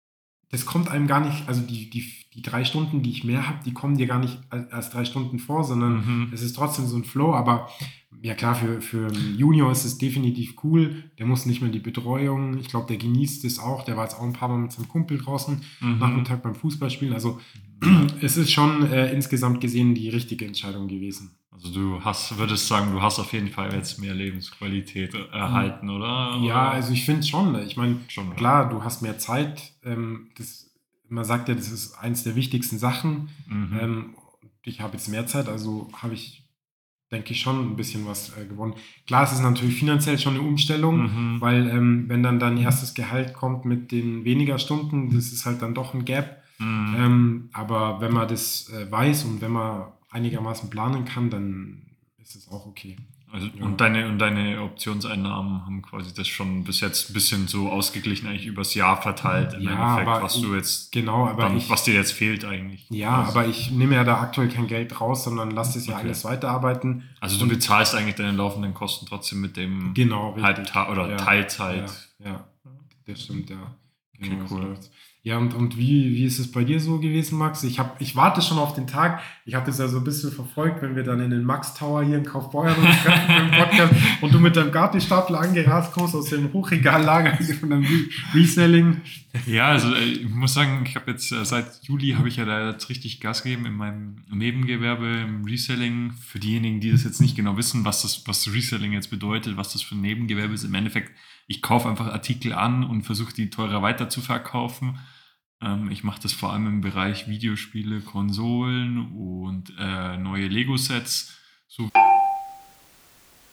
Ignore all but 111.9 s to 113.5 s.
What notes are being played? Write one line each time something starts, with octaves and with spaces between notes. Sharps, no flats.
G5 A5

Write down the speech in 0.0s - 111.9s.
das kommt einem gar nicht, also die, die, die drei Stunden, die ich mehr habe, die kommen dir gar nicht als, drei Stunden vor, sondern Mhm. es ist trotzdem so ein Flow, aber ja klar, für, für Junior ist es definitiv cool. Der muss nicht mehr die Betreuung. Ich glaube, der genießt es auch. Der war jetzt auch ein paar Mal mit seinem Kumpel draußen, Mhm. Nachmittag beim Fußballspielen. Also es ist schon äh, insgesamt gesehen die richtige Entscheidung gewesen. Also du hast, würdest sagen, du hast auf jeden Fall jetzt mehr Lebensqualität erhalten, oder? Ja, also ich finde schon. Ich meine, klar, du hast mehr Zeit. Ähm, das, man sagt ja, das ist eins der wichtigsten Sachen. Mhm. Ähm, ich habe jetzt mehr Zeit, also habe ich, denke ich, schon ein bisschen was äh, gewonnen. Klar, es ist natürlich finanziell schon eine Umstellung, Mhm. weil ähm, wenn dann dein erstes Gehalt kommt mit den weniger Stunden, das ist halt dann doch ein Gap. Mhm. Ähm, aber wenn man das äh, weiß und wenn man einigermaßen planen kann, dann ist es auch okay. Also, Ja. und, deine, und deine Optionseinnahmen haben quasi das schon bis jetzt ein bisschen so ausgeglichen, eigentlich übers Jahr verteilt im Ja, Endeffekt, was du jetzt, Genau, aber dann, ich, was dir jetzt fehlt eigentlich. ja, also, aber ich nehme ja da aktuell kein Geld raus, sondern lasse es ja Okay. alles weiterarbeiten. Also du bezahlst eigentlich deine laufenden Kosten trotzdem mit dem Genau, richtig. Halbta oder Ja. Teilzeit. Ja, ja, das stimmt, ja. Okay, so cool. läuft's. Ja, und, und wie, wie ist es bei dir so gewesen, Max? Ich, hab, ich warte schon auf den Tag. Ich habe das ja so ein bisschen verfolgt, wenn wir dann in den Max Tower hier in den Podcast und du mit deinem Gartenstapel angerast kommst aus dem Hochregallager von einem Re Reselling. Ja, also äh, ich muss sagen, ich habe jetzt äh, seit Juli habe ich ja da jetzt richtig Gas gegeben in meinem Nebengewerbe im Reselling. Für diejenigen, die das jetzt nicht genau wissen, was das, was Reselling jetzt bedeutet, was das für ein Nebengewerbe ist, im Endeffekt, ich kaufe einfach Artikel an und versuche die teurer weiter zu verkaufen. Ähm, ich mache das vor allem im Bereich Videospiele, Konsolen und äh, neue Lego-Sets, so